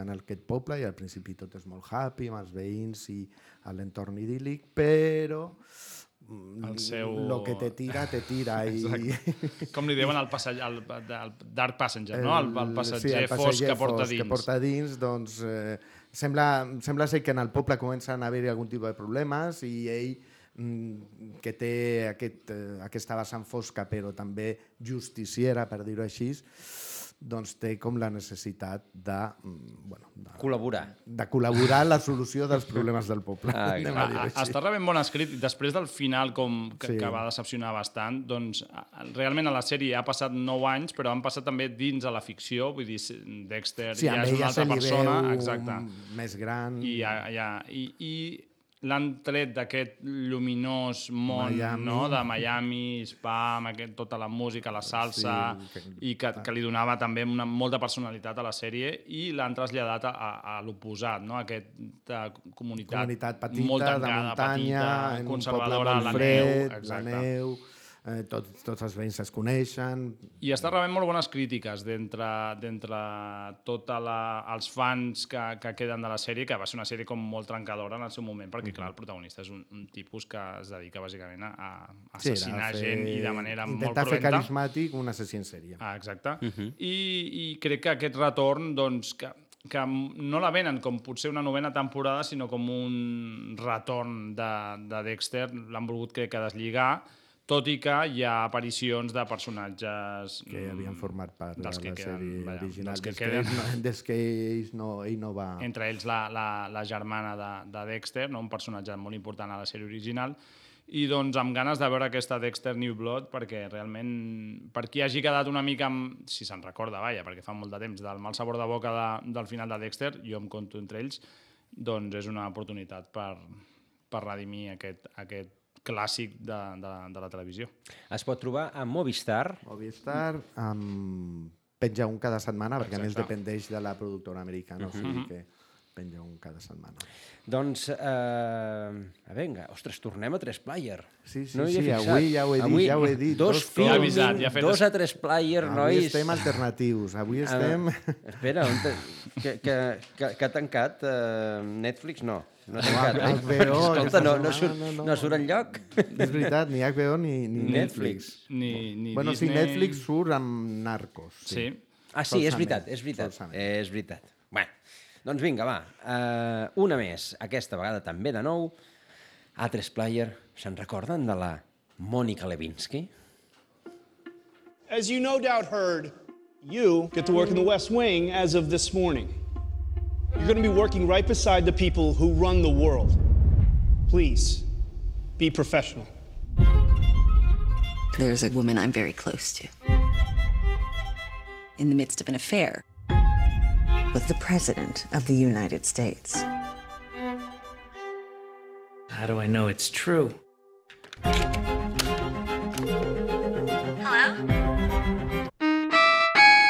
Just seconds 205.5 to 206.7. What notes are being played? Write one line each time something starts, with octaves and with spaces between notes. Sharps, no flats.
D#4
E5 D6
G#5 C#7